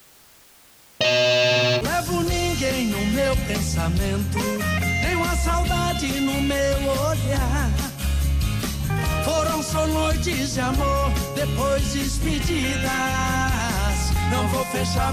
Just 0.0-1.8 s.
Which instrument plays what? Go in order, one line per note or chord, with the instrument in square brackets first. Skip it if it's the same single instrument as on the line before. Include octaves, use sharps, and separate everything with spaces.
[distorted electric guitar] F#4 D#5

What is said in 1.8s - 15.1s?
levo ninguém no meu pensamento, saudade no meu olhar. Foram só noites de amor, depois despedidas. Não vou fechar